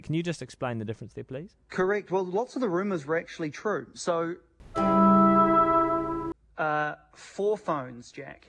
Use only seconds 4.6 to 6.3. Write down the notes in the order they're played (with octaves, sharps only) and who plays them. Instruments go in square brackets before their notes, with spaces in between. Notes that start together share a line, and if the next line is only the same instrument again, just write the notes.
[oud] C#3 G3 [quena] E4 [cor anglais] E5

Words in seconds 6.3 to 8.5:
uh, four phones, Jack.